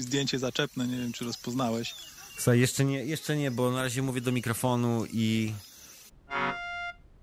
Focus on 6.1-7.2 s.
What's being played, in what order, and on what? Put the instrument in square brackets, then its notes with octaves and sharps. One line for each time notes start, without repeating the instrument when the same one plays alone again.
[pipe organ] C#3 F#3 B3 F5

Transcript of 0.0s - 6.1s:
zdjęcie zaczepne, nie wiem, czy rozpoznałeś. Słuchaj, jeszcze nie, jeszcze nie, bo na razie mówię do mikrofonu i